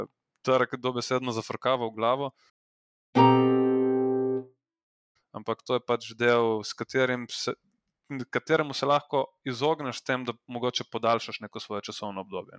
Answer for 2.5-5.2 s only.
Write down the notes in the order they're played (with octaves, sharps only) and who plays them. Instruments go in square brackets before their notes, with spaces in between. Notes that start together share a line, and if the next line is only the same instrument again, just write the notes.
[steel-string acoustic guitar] B2 C4 G4 A4 A#5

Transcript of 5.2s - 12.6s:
ampak to je pač del, s katerim se kateremu se lahko izogneš tem, da mogoče podaljšaš neko svoje časovno obdobje.